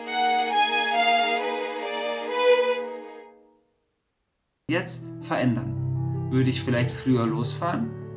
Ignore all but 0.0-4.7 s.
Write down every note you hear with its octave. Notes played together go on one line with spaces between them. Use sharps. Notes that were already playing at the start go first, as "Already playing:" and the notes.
Already playing: A#3 D#4 G#4
F#5
G#5
F5
B4
D5
B4